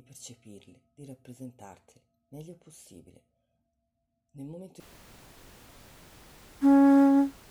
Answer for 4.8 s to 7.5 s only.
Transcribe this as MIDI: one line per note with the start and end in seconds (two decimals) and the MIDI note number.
6.62 7.20 61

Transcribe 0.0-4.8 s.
percepirle, di rappresentartele meglio possibile. Nel momento